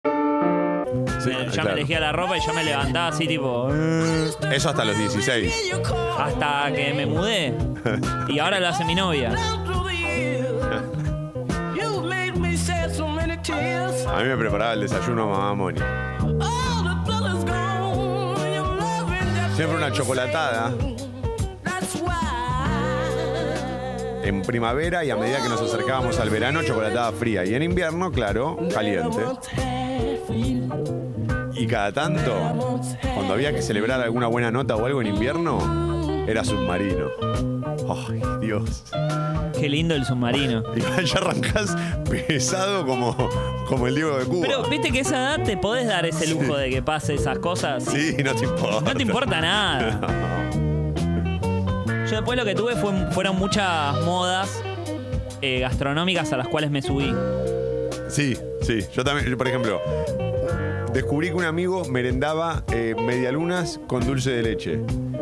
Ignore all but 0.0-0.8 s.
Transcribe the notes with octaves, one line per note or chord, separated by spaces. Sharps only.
D4 A4
F3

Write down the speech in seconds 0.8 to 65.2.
Sí, me- ya claro. me elegía la ropa y yo me levantaba así, tipo. Eso hasta los 16. Hasta que me mudé. Y ahora lo hace mi novia. A mí me preparaba el desayuno mamá Moni. Siempre una chocolatada en primavera y a medida que nos acercábamos al verano, chocolatada fría. Y en invierno, claro, caliente. Y cada tanto, cuando había que celebrar alguna buena nota o algo en invierno, era submarino. Ay, Dios. Qué lindo el submarino. Y ya arrancás pesado como, como el Diego de Cuba. Pero viste que a esa edad te podés dar ese lujo de que pase esas cosas. Sí, no te importa. No te importa nada. Yo después lo que tuve fue- fueron muchas modas eh, gastronómicas a las cuales me subí. Sí, sí. Yo también, yo, por ejemplo, descubrí que un amigo merendaba eh, medialunas con dulce de leche.